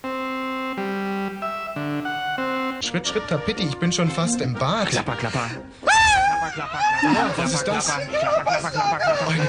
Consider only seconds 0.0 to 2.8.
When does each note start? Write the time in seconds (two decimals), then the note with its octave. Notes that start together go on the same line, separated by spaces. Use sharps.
0.04 C4
0.78 G3
1.42 E5
1.76 D3
2.05 F#5
2.38 C4